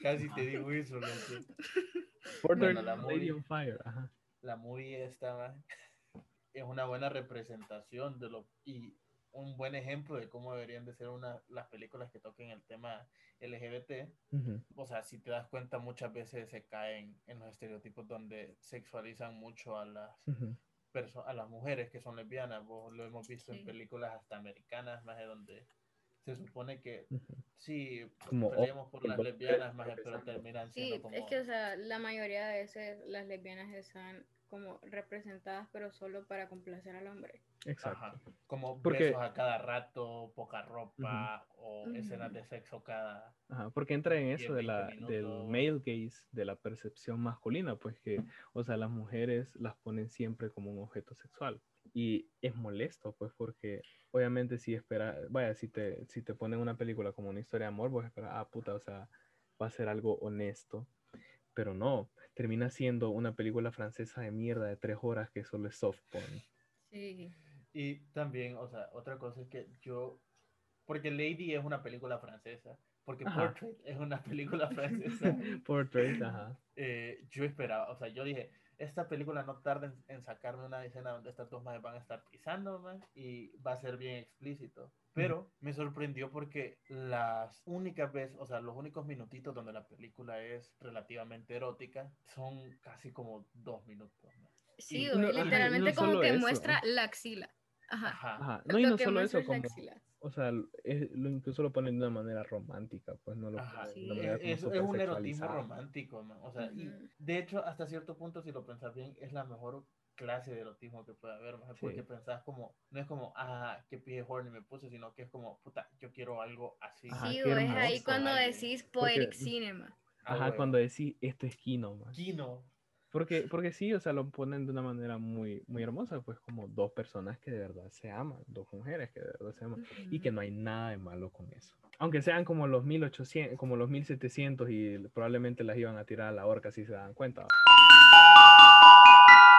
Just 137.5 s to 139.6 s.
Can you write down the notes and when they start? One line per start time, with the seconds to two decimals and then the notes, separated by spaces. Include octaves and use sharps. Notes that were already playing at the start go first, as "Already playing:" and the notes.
Already playing: F6
137.67 B5 F7
137.78 F#7
137.90 F#6 F7
138.02 F7
138.13 G#5 F#7
138.36 D6 F7
138.59 D6 F7
138.82 B5 F7
139.05 B5 D#7
139.28 F6 B6